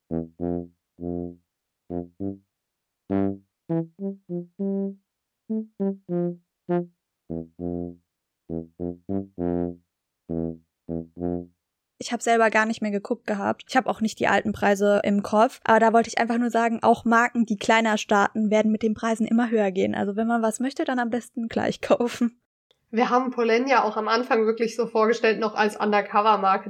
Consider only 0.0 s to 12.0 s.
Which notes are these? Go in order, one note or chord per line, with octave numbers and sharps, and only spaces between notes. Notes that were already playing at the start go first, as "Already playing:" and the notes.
E2
F2
F2
F2
G2
G2
E3
G3
F3
G3
A3
G3
F3
F3
E2
F2
E2
F2
G2
F2
E2
E2
F2